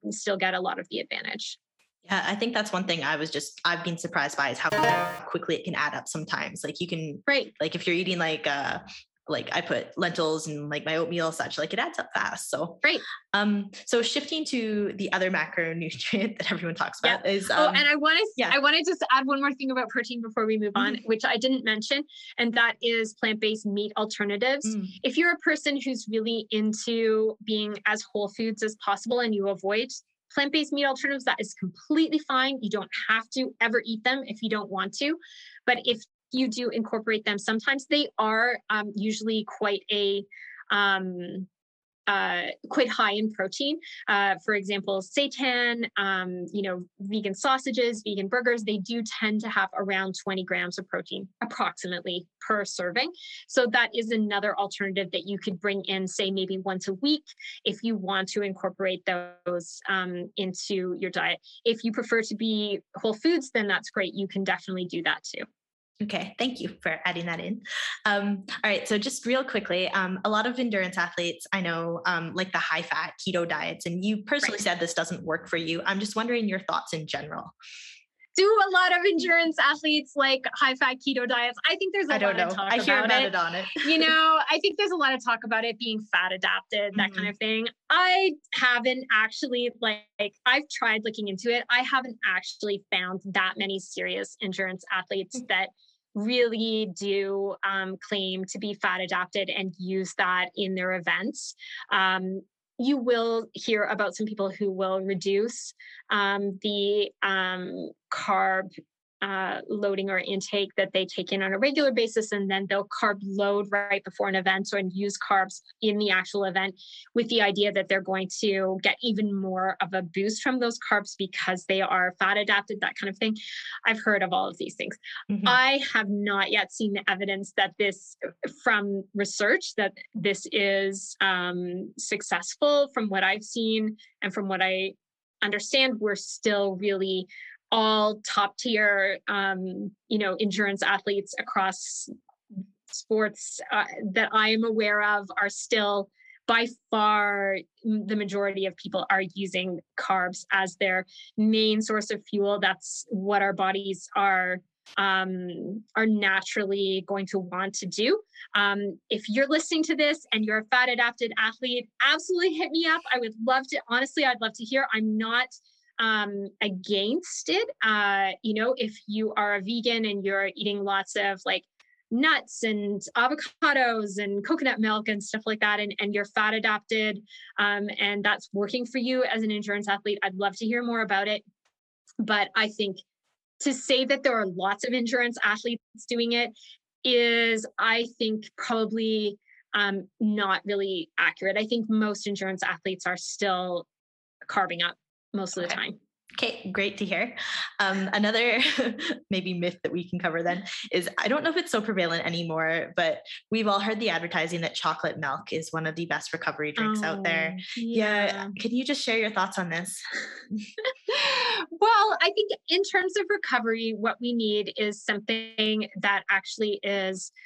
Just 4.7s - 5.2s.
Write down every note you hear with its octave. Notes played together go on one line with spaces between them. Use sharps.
G#3
D#4
A#3
F3